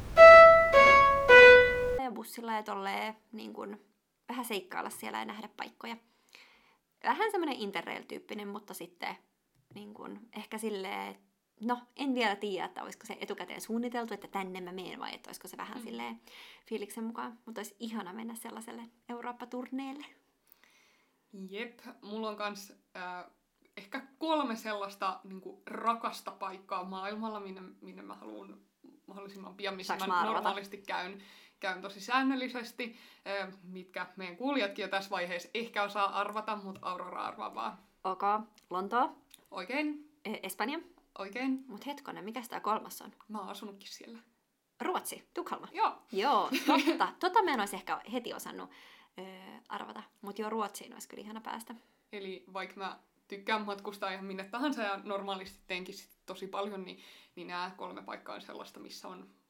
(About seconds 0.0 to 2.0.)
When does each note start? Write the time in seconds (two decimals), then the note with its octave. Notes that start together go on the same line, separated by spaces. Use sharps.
0.17 E5
0.73 C#5
1.29 B4